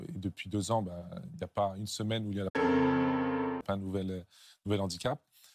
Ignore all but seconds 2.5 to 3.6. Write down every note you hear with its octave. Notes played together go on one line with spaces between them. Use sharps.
F2 C#3 C4 A4 A#4 G#6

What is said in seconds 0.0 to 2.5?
et depuis deux ans, ben, il n'y a pas une semaine où il n'y a